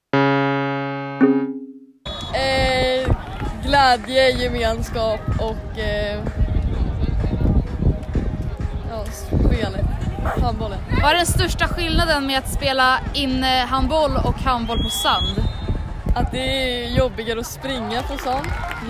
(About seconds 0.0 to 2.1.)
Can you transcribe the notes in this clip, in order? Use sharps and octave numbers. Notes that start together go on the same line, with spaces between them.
C#3
C4 C#4 G#4